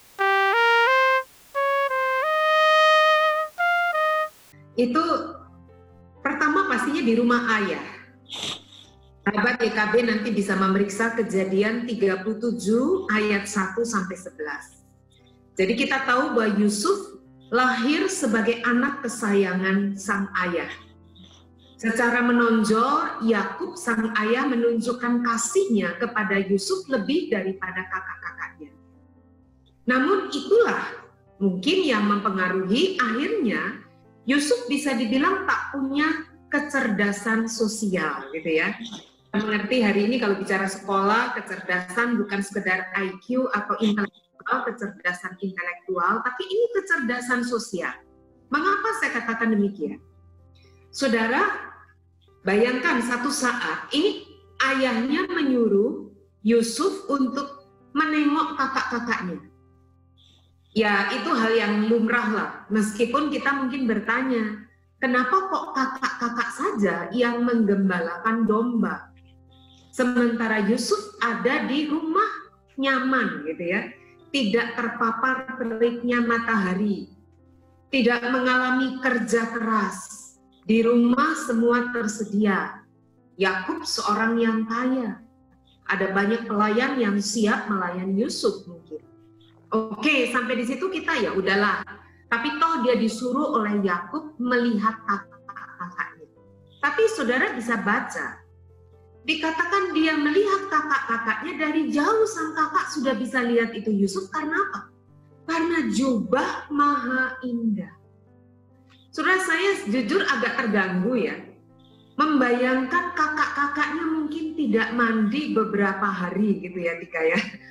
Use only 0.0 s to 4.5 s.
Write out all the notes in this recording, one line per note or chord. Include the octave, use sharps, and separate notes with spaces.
G4
A#4
C5
C#5
C5
D#5
F5
D#5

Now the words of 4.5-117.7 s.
itu pertama pastinya di rumah ayah. Sahabat YKB nanti bisa memeriksa kejadian 37 ayat 1 sampai 11. Jadi kita tahu bahwa Yusuf lahir sebagai anak kesayangan sang ayah. Secara menonjol, Yakub sang ayah menunjukkan kasihnya kepada Yusuf lebih daripada kakak-kakaknya. Namun itulah mungkin yang mempengaruhi akhirnya Yusuf bisa dibilang tak punya kecerdasan sosial gitu ya. Mengerti hari ini kalau bicara sekolah, kecerdasan bukan sekedar IQ atau intelektual, kecerdasan intelektual, tapi ini kecerdasan sosial. Mengapa saya katakan demikian? Saudara, bayangkan satu saat ini ayahnya menyuruh Yusuf untuk menengok kakak-kakaknya. Ya itu hal yang lumrah lah. Meskipun kita mungkin bertanya, kenapa kok kakak-kakak saja yang menggembalakan domba? Sementara Yusuf ada di rumah nyaman gitu ya. Tidak terpapar teriknya matahari. Tidak mengalami kerja keras. Di rumah semua tersedia. Yakub seorang yang kaya. Ada banyak pelayan yang siap melayani Yusuf mungkin Oke, sampai di situ kita ya udahlah. Tapi toh dia disuruh oleh Yakub melihat kakak-kakaknya. Tapi saudara bisa baca, dikatakan dia melihat kakak-kakaknya dari jauh sang kakak sudah bisa lihat itu Yusuf karena apa? Karena jubah maha indah. Saudara saya jujur agak terganggu ya. Membayangkan kakak-kakaknya mungkin tidak mandi beberapa hari gitu ya Tika ya